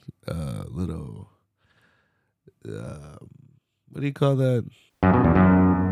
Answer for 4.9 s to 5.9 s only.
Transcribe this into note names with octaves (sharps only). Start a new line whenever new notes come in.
F#2
B2
E2
F#2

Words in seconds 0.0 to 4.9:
Uh, little. Um, what do you call that?